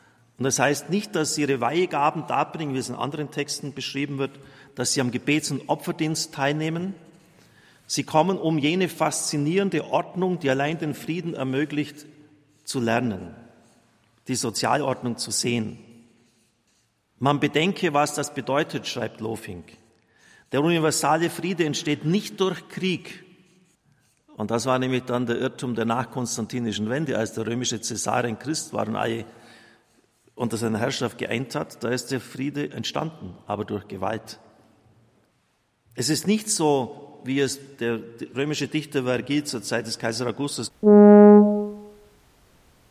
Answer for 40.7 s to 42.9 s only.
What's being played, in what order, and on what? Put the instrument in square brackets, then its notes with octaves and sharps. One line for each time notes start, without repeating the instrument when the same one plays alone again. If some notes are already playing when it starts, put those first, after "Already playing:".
[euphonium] G#3